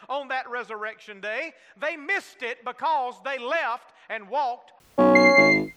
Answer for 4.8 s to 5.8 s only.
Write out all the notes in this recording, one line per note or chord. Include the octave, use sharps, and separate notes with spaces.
B1 C#4
C7
G#1